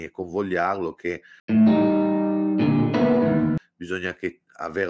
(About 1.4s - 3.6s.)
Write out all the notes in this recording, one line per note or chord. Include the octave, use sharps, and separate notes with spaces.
A2
G3 D#4
A#2 D3
A#3 B3 E4 B4
D#2 G#2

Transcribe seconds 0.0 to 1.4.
e convogliarlo che